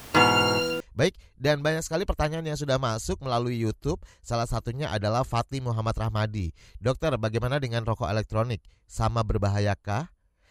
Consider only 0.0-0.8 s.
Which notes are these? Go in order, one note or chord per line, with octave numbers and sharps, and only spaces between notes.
G#2 B2 E3 B3 E4 F6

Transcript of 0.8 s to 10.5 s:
Baik, dan banyak sekali pertanyaan yang sudah masuk melalui YouTube. Salah satunya adalah Fatih Muhammad Rahmadi. Dokter, bagaimana dengan rokok elektronik? Sama berbahayakah?